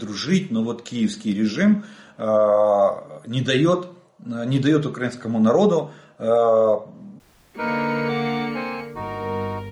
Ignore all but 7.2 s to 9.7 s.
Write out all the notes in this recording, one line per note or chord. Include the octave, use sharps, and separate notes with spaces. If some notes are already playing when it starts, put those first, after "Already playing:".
D3 A#3 D#4 A#4 B4 C#7
F#5 D6
C4 C5 G#5
G1 D#4 F#4 A#4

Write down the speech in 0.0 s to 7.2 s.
дружить, но вот киевский режим э, не, дает, не дает украинскому народу э,